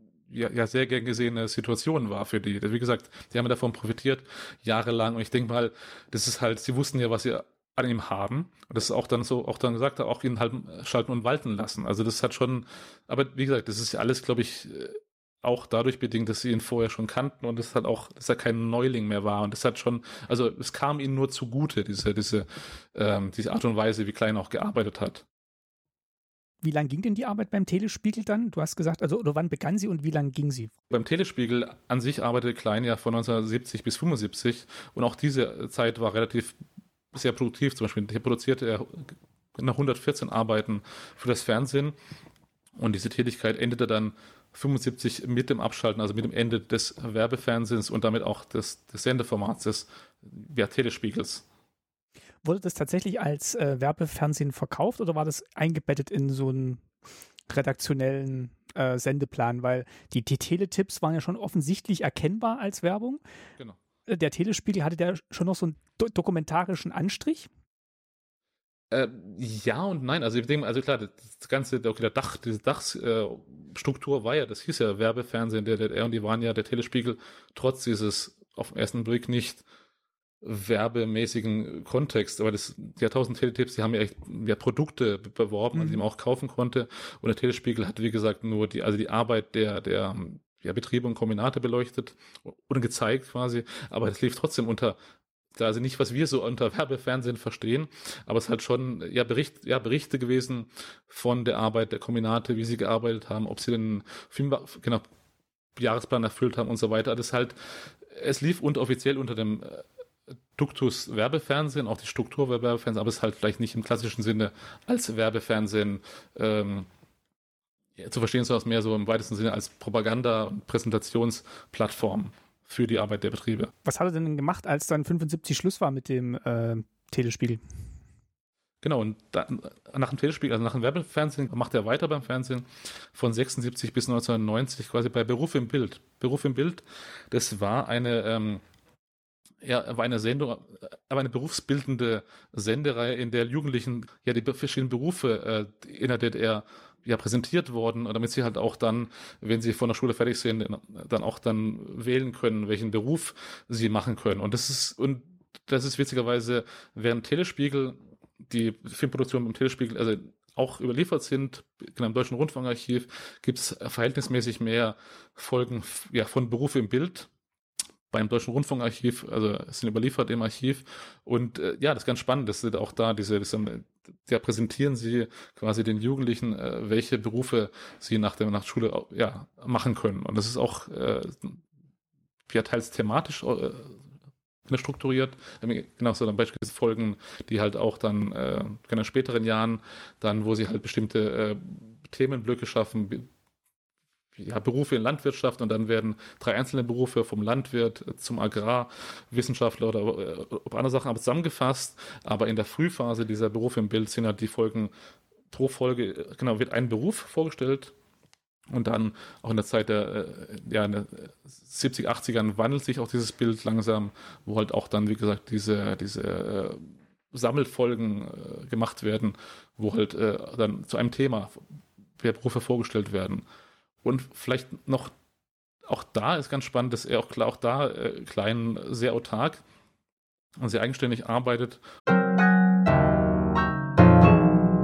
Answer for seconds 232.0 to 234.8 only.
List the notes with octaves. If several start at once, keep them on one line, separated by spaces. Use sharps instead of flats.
F#3 C4 A#4 C5
F#5 G#5 D#6 F#6 G#6 A#6
F#1 D#2 E5
A#5 C#6 E6 G6
F2 A#2 F3 D#4 C#5 F5
B1 E3 G#4 C#6 E7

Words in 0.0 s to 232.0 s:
ja, ja sehr gern gesehene Situation war für die. Wie gesagt, die haben davon profitiert, jahrelang. Und ich denke mal, das ist halt, sie wussten ja, was sie an ihm haben. Und das ist auch dann so, auch dann gesagt, auch ihn halt schalten und walten lassen. Also das hat schon, aber wie gesagt, das ist ja alles, glaube ich, auch dadurch bedingt, dass sie ihn vorher schon kannten und es hat auch, dass er kein Neuling mehr war und das hat schon, also es kam ihnen nur zugute, diese, diese, ähm, diese Art und Weise, wie Klein auch gearbeitet hat. Wie lang ging denn die Arbeit beim Telespiegel dann? Du hast gesagt, also oder wann begann sie und wie lang ging sie? Beim Telespiegel an sich arbeitete Klein ja von 1970 bis 75 und auch diese Zeit war relativ sehr produktiv. Zum Beispiel hier produzierte er nach 114 Arbeiten für das Fernsehen und diese Tätigkeit endete dann 75 mit dem Abschalten, also mit dem Ende des Werbefernsehens und damit auch des, des Sendeformats des ja, Telespiegels. Wurde das tatsächlich als äh, Werbefernsehen verkauft oder war das eingebettet in so einen redaktionellen äh, Sendeplan? Weil die, die Teletipps waren ja schon offensichtlich erkennbar als Werbung. Genau. Äh, der Telespiegel hatte ja schon noch so einen do dokumentarischen Anstrich. Äh, ja und nein, also denke, also klar, das ganze, okay, der Dach, diese Dachstruktur äh, war ja, das hieß ja Werbefernsehen der DDR und die waren ja der Telespiegel trotz dieses auf den ersten Blick nicht werbemäßigen Kontext, aber das, die Jahrtausend Teletipps, die haben ja echt ja, Produkte beworben, mhm. also die man auch kaufen konnte und der Telespiegel hat, wie gesagt, nur die, also die Arbeit der, der ja, Betriebe und Kombinate beleuchtet oder gezeigt quasi, aber es lief trotzdem unter also nicht, was wir so unter Werbefernsehen verstehen, aber es halt schon ja, Bericht, ja Berichte gewesen von der Arbeit der Kombinate, wie sie gearbeitet haben, ob sie den Film, genau, Jahresplan erfüllt haben und so weiter. Das ist halt, es lief unter, offiziell unter dem äh, Duktus Werbefernsehen, auch die Struktur Werbefernsehen, aber es ist halt vielleicht nicht im klassischen Sinne als Werbefernsehen ähm, zu verstehen, sondern mehr so im weitesten Sinne als Propaganda- und Präsentationsplattform für die Arbeit der Betriebe. Was hat er denn gemacht, als dann 75 Schluss war mit dem äh, Telespiegel? Genau, und da, nach dem Telespiegel, also nach dem Werbefernsehen, macht er weiter beim Fernsehen von 76 bis 1990 quasi bei Beruf im Bild. Beruf im Bild, das war eine, ähm, ja, war eine Sendung, aber eine berufsbildende Sendereihe, in der Jugendlichen ja die verschiedenen Berufe äh, in der DDR ja präsentiert worden, damit sie halt auch dann, wenn sie von der Schule fertig sind, dann auch dann wählen können, welchen Beruf sie machen können. Und das ist und das ist witzigerweise, während Telespiegel die Filmproduktion beim Telespiegel also auch überliefert sind, genau im Deutschen Rundfunkarchiv gibt es verhältnismäßig mehr Folgen ja, von Berufe im Bild beim Deutschen Rundfunkarchiv, also es sind überliefert im Archiv. Und äh, ja, das ist ganz spannend, das sind auch da diese, das, ja, präsentieren sie quasi den Jugendlichen, äh, welche Berufe sie nach der nach Schule ja, machen können. Und das ist auch äh, ja, teils thematisch äh, strukturiert. Genau, so dann beispielsweise Folgen, die halt auch dann äh, in späteren Jahren, dann, wo sie halt bestimmte äh, Themenblöcke schaffen, ja, Berufe in Landwirtschaft und dann werden drei einzelne Berufe vom Landwirt zum Agrarwissenschaftler oder äh, andere Sachen aber zusammengefasst. Aber in der Frühphase dieser Berufe im Bild sind halt die Folgen pro Folge, genau, wird ein Beruf vorgestellt und dann auch in der Zeit der, äh, ja, der 70, 80ern wandelt sich auch dieses Bild langsam, wo halt auch dann, wie gesagt, diese, diese äh, Sammelfolgen äh, gemacht werden, wo halt dann zu einem Thema Berufe vorgestellt werden. Und vielleicht noch, auch da ist ganz spannend, dass er auch klar, auch da äh, klein, sehr autark und sehr eigenständig arbeitet